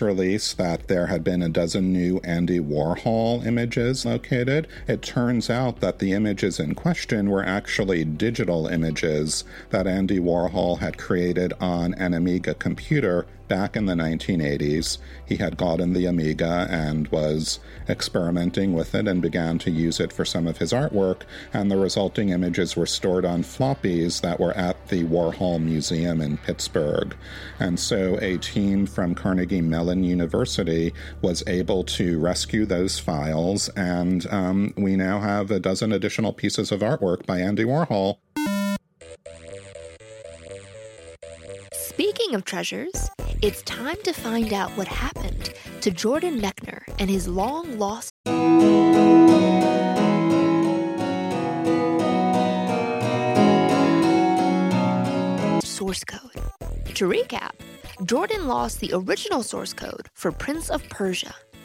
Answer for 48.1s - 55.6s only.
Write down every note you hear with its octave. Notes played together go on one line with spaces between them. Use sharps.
E3 B3 E4
E3 G#3 B3 E4
E3 G#3 B3 E4
F#3 B3 D#4 F#4
F#3 B3 D#4 F#4
E3 G#3 C#4
E3 G#3 C#4
F#3 C#4 F#4
F#3 C#4 F#4
C#3 E3 B3
C#3 E3 B3
F#3 B3 D#4 F#4
F#3 B3 D#4 F#4
B2 A#3 D#4 F#4
B2 A#3 D#4 F#4
E3 G#3 C#4 F#4
E3 G#3 C#4 F#4
F#3 C#4 F#4
F#3 C#4 F#4
B2 F#3 C#4
B2 F#3 C#4
E3 G#3 C#4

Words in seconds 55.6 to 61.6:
source code. To recap, Jordan lost the original source code for Prince of Persia.